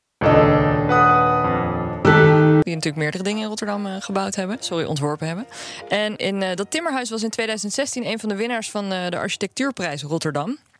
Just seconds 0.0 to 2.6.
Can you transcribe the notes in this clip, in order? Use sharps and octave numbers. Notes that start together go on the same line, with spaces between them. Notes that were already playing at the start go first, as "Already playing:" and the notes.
D#1 C#2 D4 A4 D#5
B4 F#5 D#6
F2
D#3 G4 A4 E6 F#6 B6